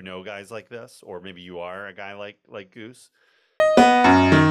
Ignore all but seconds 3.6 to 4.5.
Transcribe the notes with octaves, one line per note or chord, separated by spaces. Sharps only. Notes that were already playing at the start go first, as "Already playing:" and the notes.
Already playing: D#5
B3
F#2
D#3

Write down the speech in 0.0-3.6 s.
know guys like this or maybe you are a guy like like goose